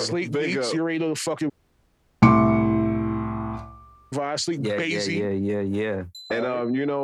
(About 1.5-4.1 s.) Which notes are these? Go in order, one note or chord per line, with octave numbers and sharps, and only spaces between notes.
C2 A2 E4 C6 D6 C#7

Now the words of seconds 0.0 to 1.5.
Sleep Big beats, up. you already know the fucking